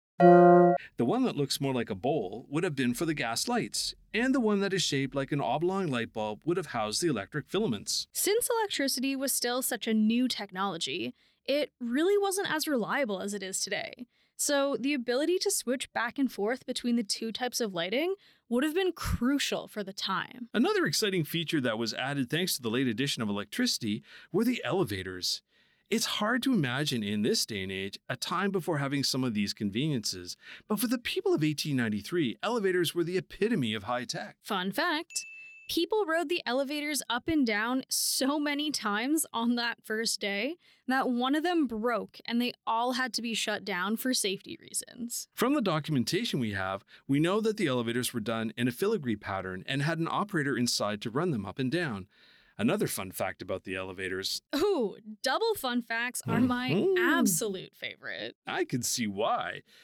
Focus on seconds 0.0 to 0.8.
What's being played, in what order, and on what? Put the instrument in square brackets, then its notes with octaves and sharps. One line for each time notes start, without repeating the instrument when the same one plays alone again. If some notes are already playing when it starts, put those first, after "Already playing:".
[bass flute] F3 [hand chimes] C#5 F5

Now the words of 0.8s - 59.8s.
The one that looks more like a bowl would have been for the gas lights, and the one that is shaped like an oblong light bulb would have housed the electric filaments. Since electricity was still such a new technology, it really wasn't as reliable as it is today. So, the ability to switch back and forth between the two types of lighting would have been crucial for the time. Another exciting feature that was added thanks to the late addition of electricity were the elevators. It's hard to imagine in this day and age a time before having some of these conveniences, but for the people of 1893, elevators were the epitome of high tech. Fun fact People rode the elevators up and down so many times on that first day that one of them broke and they all had to be shut down for safety reasons. From the documentation we have, we know that the elevators were done in a filigree pattern and had an operator inside to run them up and down. Another fun fact about the elevators. Ooh, double fun facts are my Mhm. absolute favorite. I can see why.